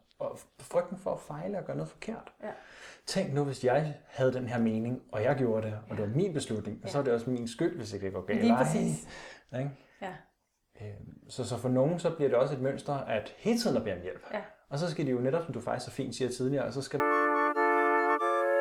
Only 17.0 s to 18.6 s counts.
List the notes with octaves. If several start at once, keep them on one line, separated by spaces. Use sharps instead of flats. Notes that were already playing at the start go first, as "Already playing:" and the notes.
Already playing: D4 F4 A4
C#6
C#6
D4 F4 A4 F6
D6
F6
C#6
F4 A4 C#5 D6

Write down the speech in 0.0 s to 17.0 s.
og frygten for at fejle og gøre noget forkert. Ja. Tænk nu, hvis jeg havde den her mening, og jeg gjorde det, og det var min beslutning, så er det også min skyld, hvis ikke det går galt. Lige Ej, præcis. Ikke? Ja. Så, så for nogen, så bliver det også et mønster, at hele tiden at bede om hjælp. Ja. Og så skal de jo netop, som du faktisk så fint siger tidligere, så skal